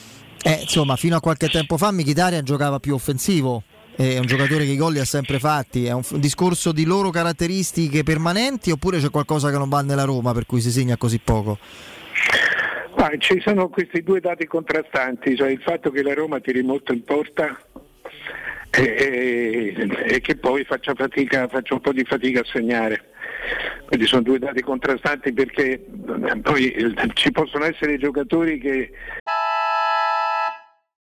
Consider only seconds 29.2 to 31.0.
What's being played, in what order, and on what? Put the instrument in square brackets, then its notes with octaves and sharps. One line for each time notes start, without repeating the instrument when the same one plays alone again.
[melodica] E5 G#5 A5 B5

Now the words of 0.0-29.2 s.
Eh, insomma, fino a qualche tempo fa Mkhitaryan giocava più offensivo, è un giocatore che i gol li ha sempre fatti, è un discorso di loro caratteristiche permanenti oppure c'è qualcosa che non va nella Roma per cui si segna così poco? Ma ci sono questi due dati contrastanti, cioè il fatto che la Roma tiri molto in porta e, e, e che poi faccia, fatica, faccia un po' di fatica a segnare. Quindi sono due dati contrastanti perché eh, poi eh, ci possono essere giocatori che,